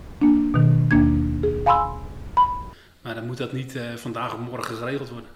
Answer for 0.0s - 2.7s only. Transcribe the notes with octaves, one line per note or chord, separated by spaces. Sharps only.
A#3 D4
B2 D#3
D#2 A#3 D4 G#6
G#4
F5 G#5 B5 C6 E6
B5